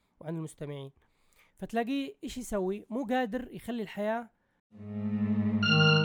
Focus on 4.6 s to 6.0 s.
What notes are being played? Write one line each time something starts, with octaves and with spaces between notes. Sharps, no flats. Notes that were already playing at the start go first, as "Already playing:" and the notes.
G#2 A3
D#3 F6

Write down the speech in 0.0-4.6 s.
وعن المستمعين. فتلاقيه إيش يسوي؟ مو قادر يخلي الحياة